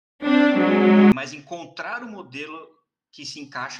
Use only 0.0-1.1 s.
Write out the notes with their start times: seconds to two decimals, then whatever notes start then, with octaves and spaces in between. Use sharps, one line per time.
0.24 C4 D4
0.59 F#3 G#3